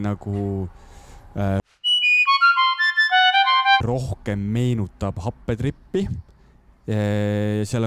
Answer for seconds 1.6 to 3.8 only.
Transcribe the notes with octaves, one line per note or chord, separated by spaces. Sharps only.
F#7
D#7
C#6
F6
C6
A6
A6
F#5
G5
C6
G5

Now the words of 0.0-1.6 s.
nagu äh,